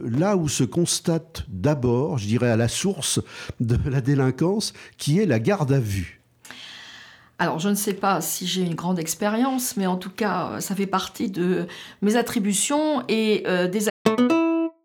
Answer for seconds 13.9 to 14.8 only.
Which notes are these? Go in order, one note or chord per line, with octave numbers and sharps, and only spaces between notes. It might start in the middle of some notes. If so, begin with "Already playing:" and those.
A3
B3
E4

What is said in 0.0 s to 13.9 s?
là où se constate d'abord, je dirais à la source de la délinquance, qui est la garde à vue. Alors, je ne sais pas si j'ai une grande expérience, mais en tout cas, ça fait partie de mes attributions et euh, des